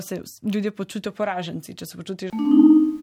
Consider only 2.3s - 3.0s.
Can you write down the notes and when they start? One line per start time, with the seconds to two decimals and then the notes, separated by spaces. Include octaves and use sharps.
2.33 A3
2.39 D4
2.45 C4
2.51 D#4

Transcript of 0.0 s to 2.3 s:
se ljudje počutijo poraženci. Če se počutiš,